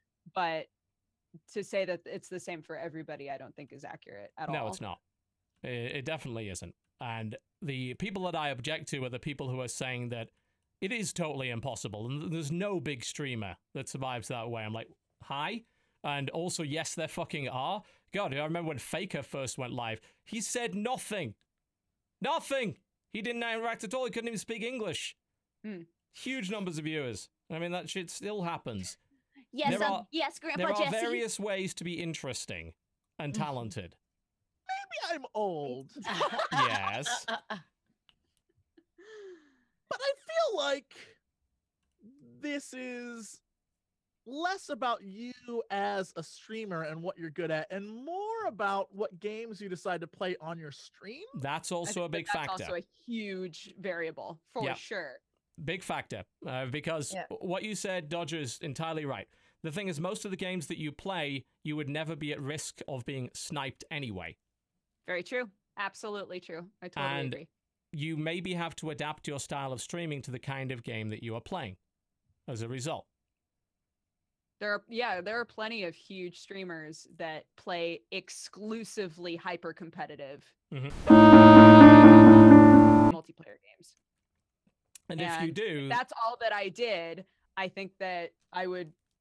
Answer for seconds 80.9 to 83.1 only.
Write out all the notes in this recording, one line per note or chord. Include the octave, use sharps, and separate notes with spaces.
A2 D#4
A2
A2
D4
A2
A2
D4
D4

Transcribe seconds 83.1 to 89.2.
multiplayer games. And if you And do, That's all that I did. I think that I would